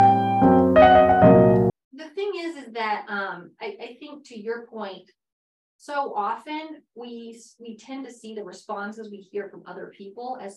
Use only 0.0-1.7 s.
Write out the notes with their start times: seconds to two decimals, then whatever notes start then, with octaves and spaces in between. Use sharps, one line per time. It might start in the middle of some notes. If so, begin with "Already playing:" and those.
Already playing: A2 G3 C4 G5
0.42 F#2 F#3 C4
0.76 D#5
0.82 F#5
0.95 D#5
1.09 F#5
1.22 C2 A#2 F#3 A#3 D#5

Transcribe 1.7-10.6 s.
the thing is is that um, I, I think to your point so often we we tend to see the responses we hear from other people as